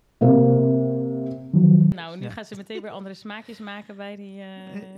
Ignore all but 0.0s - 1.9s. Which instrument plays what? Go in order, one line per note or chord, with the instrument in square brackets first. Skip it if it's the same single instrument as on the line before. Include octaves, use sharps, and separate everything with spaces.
[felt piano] C3 A#3 C4
[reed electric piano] D#3 F3 F#3